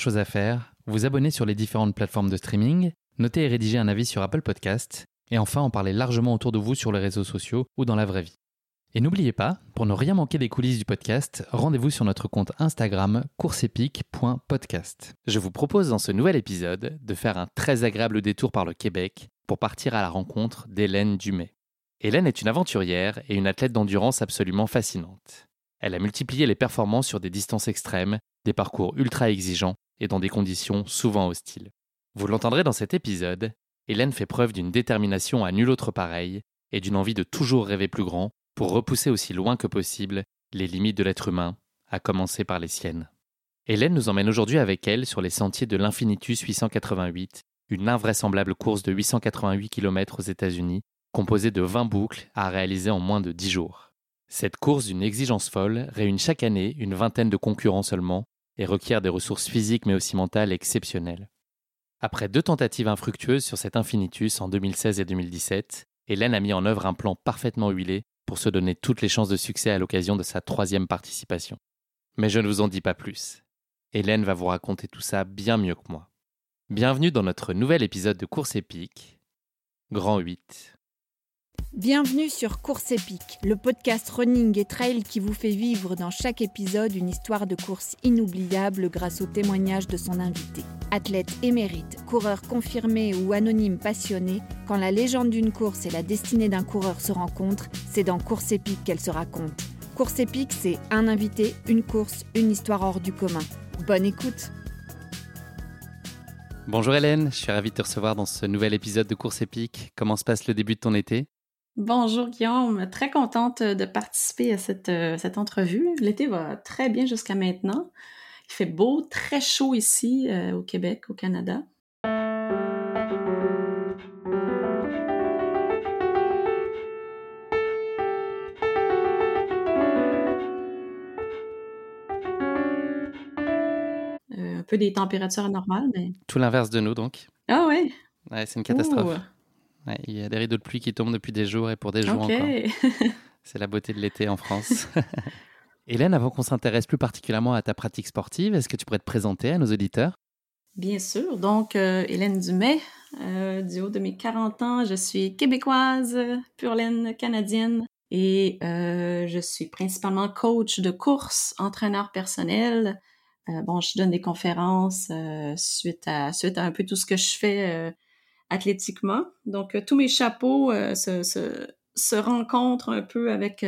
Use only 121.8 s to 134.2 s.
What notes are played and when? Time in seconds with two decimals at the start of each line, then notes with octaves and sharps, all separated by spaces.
122.04 A3
122.50 G3
122.95 A3
123.11 G3
123.26 F#3
123.41 G3
124.25 F#3
124.32 G3
124.48 B3
124.63 A3
124.84 D4
124.93 E4
125.08 G4
125.19 F#4
125.24 E4
125.39 F#4
125.54 G4
125.70 A4
125.85 G4
126.01 F#4
126.15 G4
126.31 G4
126.46 A4
127.52 A4
127.98 G4
128.62 A4
128.76 G4
128.90 F#4
129.04 G4
129.20 A4
129.35 G4
129.51 F#4
129.66 E4
129.76 C#4
129.81 D4
129.96 B3
130.12 E4
130.27 F#4
131.18 A4
132.09 G4
132.25 F#4
132.40 C#4
132.55 D4
133.37 D4
133.47 E4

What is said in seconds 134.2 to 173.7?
Euh, un peu des températures normales, mais... Tout l'inverse de nous donc. Ah oui? Ouais, c'est une catastrophe. il y a des rideaux de pluie qui tombent depuis des jours et pour des jours encore. c'est la beauté de l'été en France. Hélène, avant qu'on s'intéresse plus particulièrement à ta pratique sportive, est-ce que tu pourrais te présenter à nos auditeurs? Bien sûr. Donc, Hélène Dumais, euh, du haut de mes 40 ans, je suis québécoise, pure laine canadienne et euh, je suis principalement coach de course, entraîneur personnel. Euh, bon, je donne des conférences suite à suite à un peu tout ce que je fais athlétiquement. Donc, tous mes chapeaux se, se, se, rencontrent un peu avec